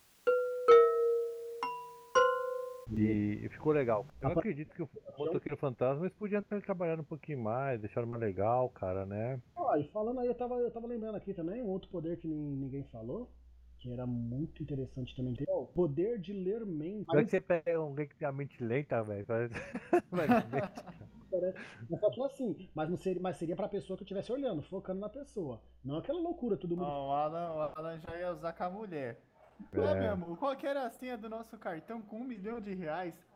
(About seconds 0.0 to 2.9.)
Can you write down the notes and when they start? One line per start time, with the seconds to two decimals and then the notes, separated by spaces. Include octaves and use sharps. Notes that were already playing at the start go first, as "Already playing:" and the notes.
0.27 B4
0.68 A#4 E5
1.63 B5
2.15 B4 C5 C6